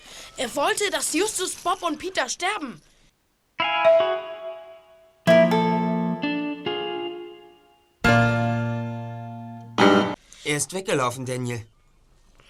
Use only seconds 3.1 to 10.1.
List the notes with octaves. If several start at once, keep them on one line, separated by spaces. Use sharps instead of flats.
E4 F5 G#5
E5
F#4 G#4
F3 A#3 E4 A#4
A4
D4
F4 G#4
A#2 A#3 F4 D5 A5
B1 G2 G#3 E4 G4